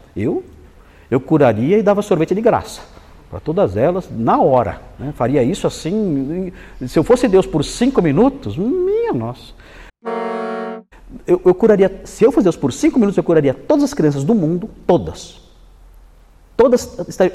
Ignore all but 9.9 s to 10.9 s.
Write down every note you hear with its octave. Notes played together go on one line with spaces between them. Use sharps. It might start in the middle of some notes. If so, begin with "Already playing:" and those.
F#3 A3 A#3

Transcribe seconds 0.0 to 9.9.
Eu, eu curaria e dava sorvete de graça para todas elas na hora. Né? Faria isso assim. Se eu fosse Deus por cinco minutos, minha nossa.